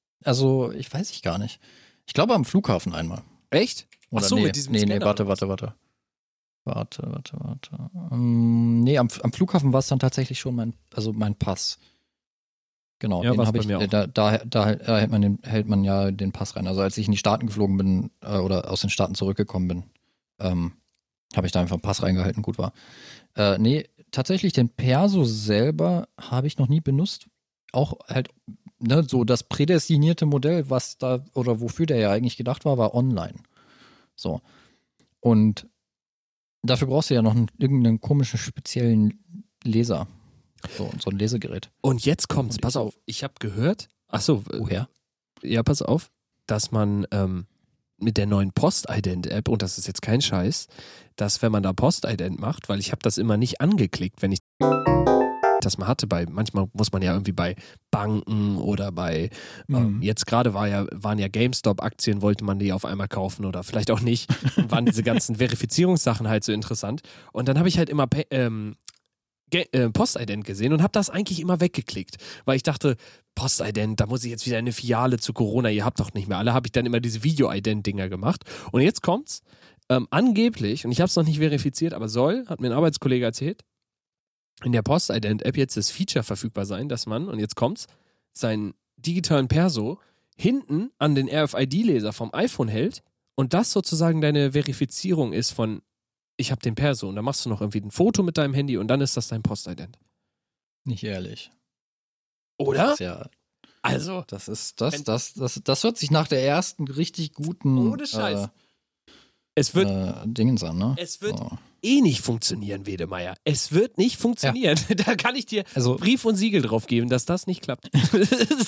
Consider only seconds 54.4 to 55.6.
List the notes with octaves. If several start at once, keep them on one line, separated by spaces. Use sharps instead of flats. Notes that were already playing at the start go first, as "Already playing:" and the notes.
D3 C4 G4 B4 E5
E6
C2 D#3 F4 C#5 A#5
C4 F#4 G#4 B4 D#5 G5
A5
G4 A#4 E5 F5 G5 A5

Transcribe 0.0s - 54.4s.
also ich weiß ich gar nicht. Ich glaube am Flughafen einmal. Echt? Ach Oder so, nee, mit diesem nee, nee, warte, warte, warte. Warte, warte, warte. Ähm, nee, am, am Flughafen war es dann tatsächlich schon mein, also mein Pass. Genau, Ja, den habe ich, äh, da, da, da hält, man den, hält man ja den Pass rein. Also als ich in die Staaten geflogen bin äh, oder aus den Staaten zurückgekommen bin, ähm, habe ich da einfach einen Pass reingehalten, gut war. Äh, nee, tatsächlich den Perso selber habe ich noch nie benutzt. Auch halt, ne, so das prädestinierte Modell, was da oder wofür der ja eigentlich gedacht war, war online. So. Und dafür brauchst du ja noch einen, irgendeinen komischen speziellen Leser. So, so ein Lesegerät. Und jetzt kommt's, pass auf, ich habe gehört, ach so, äh, Woher? ja, pass auf, dass man ähm, mit der neuen Post-Ident-App, und das ist jetzt kein Scheiß, dass wenn man da Post-Ident macht, weil ich habe das immer nicht angeklickt, wenn ich